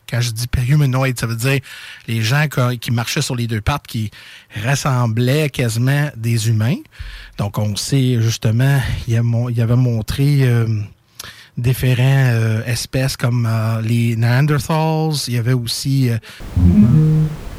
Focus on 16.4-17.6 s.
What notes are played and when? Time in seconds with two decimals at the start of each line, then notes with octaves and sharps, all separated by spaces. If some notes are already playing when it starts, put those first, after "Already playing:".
16.56 F2
16.65 F3
16.73 G#3
16.82 A#2
16.90 D#3